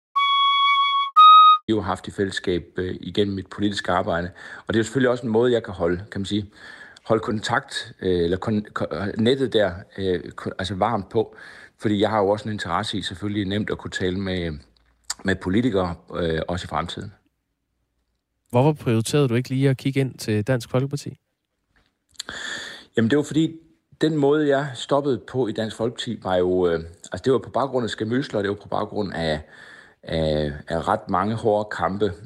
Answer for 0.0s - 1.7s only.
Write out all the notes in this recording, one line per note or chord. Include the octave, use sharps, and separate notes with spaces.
C#6
D#6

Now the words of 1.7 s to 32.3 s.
jo har haft i fællesskab øh, igennem mit politiske arbejde. Og det er jo selvfølgelig også en måde, jeg kan holde, kan man sige, holde kontakt, øh, eller kon, kon, nettet der, øh, altså varmt på, fordi jeg har jo også en interesse i selvfølgelig nemt at kunne tale med, med politikere, øh, også i fremtiden. Hvorfor prioriterede du ikke lige at kigge ind til Dansk Folkeparti? Jamen det var fordi, den måde, jeg stoppede på i Dansk Folkeparti, var jo, øh, altså det var på baggrund af skamøsler, det var på baggrund af, af, af ret mange hårde kampe.